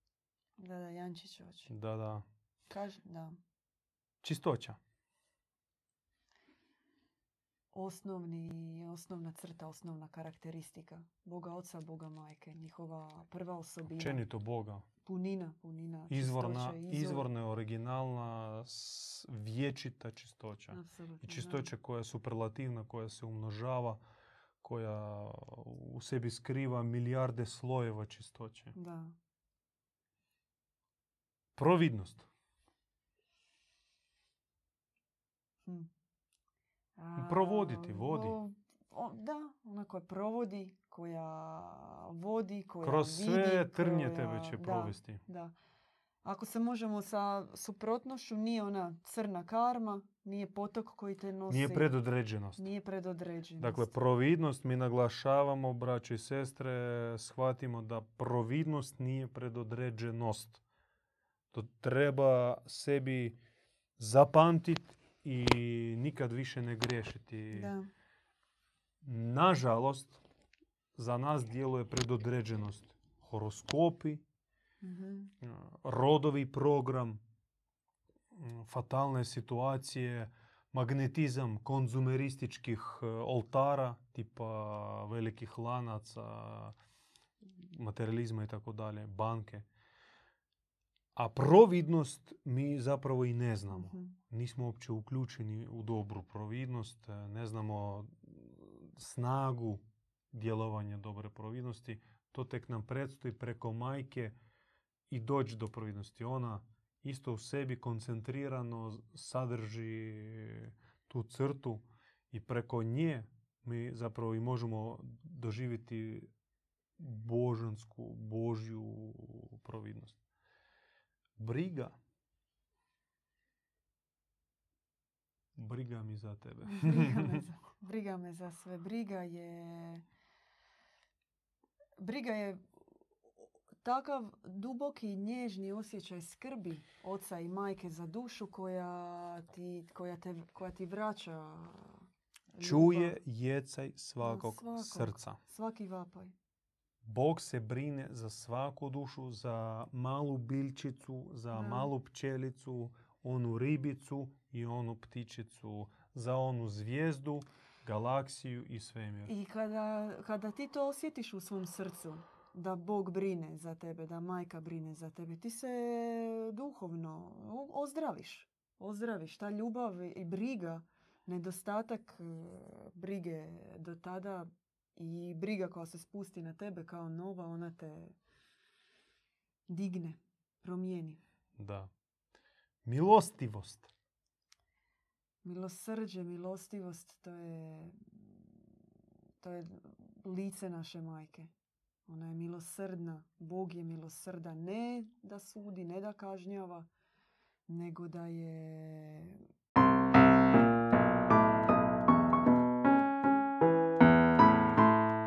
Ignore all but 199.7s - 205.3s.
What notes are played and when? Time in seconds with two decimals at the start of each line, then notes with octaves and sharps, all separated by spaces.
199.76 C2 C6
200.14 C2
200.54 A#2
200.93 B1
201.30 A2 D6
201.69 B1 D#6
202.08 E2 C#6
202.33 C#6
202.46 B2
202.85 C#4
203.24 C#4
203.61 E3
204.01 E2
204.39 A2 B5
204.77 A2 C6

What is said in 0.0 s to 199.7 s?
da, da, Jančićevač. Da, da. Kaže, da. Čistoća. Osnovni, osnovna crta, osnovna karakteristika Boga Oca, Boga Majke, njihova prva osobina. Općenito Boga. Punina, punina, Izvorna, čistoće, izvor. izvorna originalna, vječita čistoća. Apsolutno, I da. čistoća koja je superlativna, koja se umnožava, koja u sebi skriva milijarde slojeva čistoće. Da. Providnost. Hm. Provoditi, vodi. o- da, ona koja provodi, koja vodi, koja Kroz sve vidi, trnje koja- tebe će da, provesti. Da. Ako se možemo sa suprotnošću, nije ona crna karma, nije potok koji te nosi. Nije predodređenost. Nije predodređenost. Dakle, providnost mi naglašavamo, braće i sestre, shvatimo da providnost nije predodređenost. To treba sebi zapamtiti i nikad više ne griješiti. Da. Nažalost, za nas djeluje predodređenost. Horoskopi, Mhm. rodovi program, fatalne situacije, magnetizam konzumerističkih e, oltara, tipa velikih lanaca, materializma i tako dalje, banke. A providnost mi zapravo i ne znamo. Mhm. Nismo uopće uključeni u dobru providnost, e, ne znamo snagu djelovanja dobre providnosti. To tek nam predstoji preko majke i doći do providnosti. Ona isto u sebi koncentrirano sadrži tu crtu i preko nje mi zapravo i možemo doživjeti božansku, božju providnost. Briga. Briga mi za tebe. briga, me za, briga me za sve. Briga je... Briga je takav duboki i nježni osjećaj skrbi oca i majke za dušu koja ti, koja te, koja ti vraća Čuje jecaj svakog, svakog. srca. Svaki vapaj. Bog se brine za svaku dušu, za malu biljčicu, za Da. malu pčelicu, onu ribicu i onu ptičicu, za onu zvijezdu, galaksiju i svemir. I kada, kada ti to osjetiš u svom srcu, da Bog brine za tebe, da majka brine za tebe, ti se duhovno ozdraviš. Ozdraviš. Ta ljubav i briga, nedostatak e, brige do tada i briga koja se spusti na tebe kao nova, ona te digne, promijeni. Da. Milostivost. Milosrđe, milostivost, to je, to je lice naše majke. Ona je milosrdna. Bog je milosrdan. Ne da sudi, ne da kažnjava, nego da je